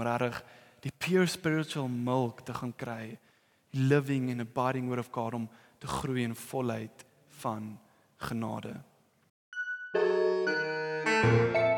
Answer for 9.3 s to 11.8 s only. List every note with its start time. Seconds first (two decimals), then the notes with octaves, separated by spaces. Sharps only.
9.53 F#6
9.94 F#3 G#4 A4 D#5
10.47 D#3 F#6
11.06 A3
11.23 F2 A#2 A#4 D7
11.55 E5 A5 C#7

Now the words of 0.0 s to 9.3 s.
regtig die pure spiritual milk te gaan kry, living in a abiding word of God om te groei in volheid van genade.